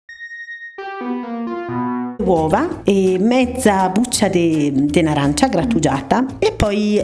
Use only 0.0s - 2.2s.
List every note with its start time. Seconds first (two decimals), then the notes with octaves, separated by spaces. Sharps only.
0.09 A#6
0.78 G4
1.01 B3
1.23 A#3
1.47 F4
1.69 B2